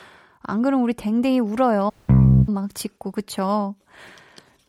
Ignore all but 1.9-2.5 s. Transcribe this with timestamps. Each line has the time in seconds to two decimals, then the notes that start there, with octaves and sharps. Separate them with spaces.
2.09 C2